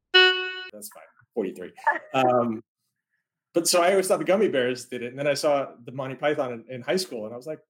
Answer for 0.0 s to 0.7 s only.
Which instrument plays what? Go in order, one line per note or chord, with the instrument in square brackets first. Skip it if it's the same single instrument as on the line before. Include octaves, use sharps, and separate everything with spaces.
[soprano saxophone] F#4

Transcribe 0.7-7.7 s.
That's fine. 43. Um, but so I always thought the gummy bears did it. And then I saw the Monty Python in, in high school and I was like,